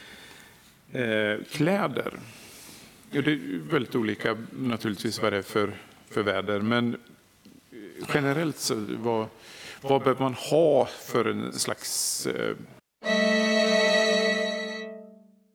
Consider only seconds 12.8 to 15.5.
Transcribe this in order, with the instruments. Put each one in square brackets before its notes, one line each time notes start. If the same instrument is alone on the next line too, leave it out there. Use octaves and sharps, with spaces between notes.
[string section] G3 A3 D#5 E5 B6 C#7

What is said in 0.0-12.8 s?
Eh, kläder. Ja, det är väldigt olika naturligtvis vad det är för, för väder. Men generellt så vad, vad behöver man ha för en slags eh,